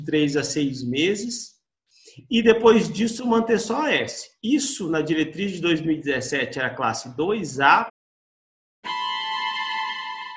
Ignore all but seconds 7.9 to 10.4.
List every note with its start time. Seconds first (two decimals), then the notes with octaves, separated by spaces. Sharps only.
8.85 A5 B5 C6